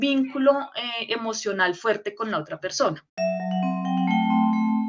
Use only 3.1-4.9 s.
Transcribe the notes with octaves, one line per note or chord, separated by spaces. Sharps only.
F#3 E5
F#3
F#5
C4
F#3 G5
F#5
A3 G5
C4
A3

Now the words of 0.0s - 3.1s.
vínculo eh, emocional fuerte con la otra persona,